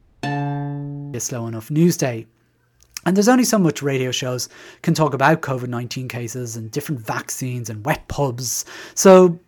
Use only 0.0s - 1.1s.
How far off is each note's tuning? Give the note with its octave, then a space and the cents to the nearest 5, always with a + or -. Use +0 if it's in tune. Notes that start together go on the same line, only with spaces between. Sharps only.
D3 -45 A5 +0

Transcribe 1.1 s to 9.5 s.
a slow enough news day. And there's only so much radio shows can talk about COVID 19 cases and different vaccines and wet pubs. So